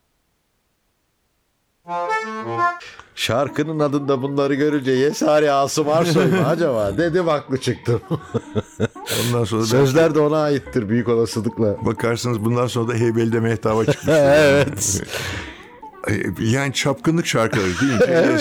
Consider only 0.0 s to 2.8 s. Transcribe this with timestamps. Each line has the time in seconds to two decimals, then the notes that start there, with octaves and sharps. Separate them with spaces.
1.87 F3
2.08 A4
2.23 A3
2.41 A#2
2.56 F4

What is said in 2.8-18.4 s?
Şarkının adında bunları görünce Yesari Asım Arsoy mu acaba dedim haklı çıktım. Ondan sonra Sözler de ona aittir büyük olasılıkla. bakarsınız bundan sonra da Heybeli'de mehtaba çıkmış. evet. Yani çapkınlık şarkıları deyince evet.